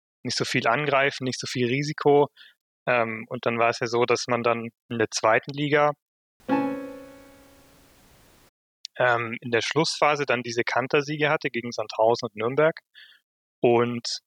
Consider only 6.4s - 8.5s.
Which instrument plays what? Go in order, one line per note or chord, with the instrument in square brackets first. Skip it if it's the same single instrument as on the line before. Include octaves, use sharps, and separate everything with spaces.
[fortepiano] C4 C#4 B4 G#5 A5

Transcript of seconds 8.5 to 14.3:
ähm, in der Schlussphase dann diese Kantersiege hatte gegen Sandhausen und Nürnberg. Und